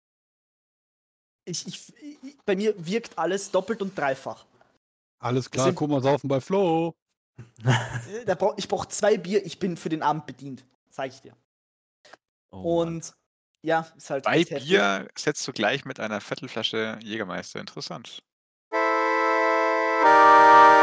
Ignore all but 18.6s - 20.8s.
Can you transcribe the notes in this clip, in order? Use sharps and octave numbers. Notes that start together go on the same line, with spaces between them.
E4 A4 C5 E5
D#4 G4 A#4 D5